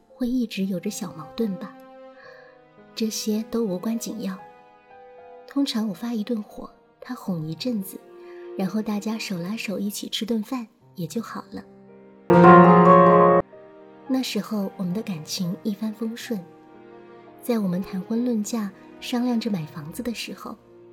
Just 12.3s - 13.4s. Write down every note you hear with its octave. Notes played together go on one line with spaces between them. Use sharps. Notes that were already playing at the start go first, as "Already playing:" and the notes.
Already playing: F3 A#3
F#3 F4
G#4
C#5
G#3